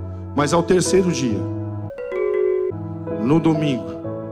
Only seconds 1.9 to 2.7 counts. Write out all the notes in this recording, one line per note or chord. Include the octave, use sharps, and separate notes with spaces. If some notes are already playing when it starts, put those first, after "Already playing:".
Already playing: C#5
B4
F#4
G#4
F#4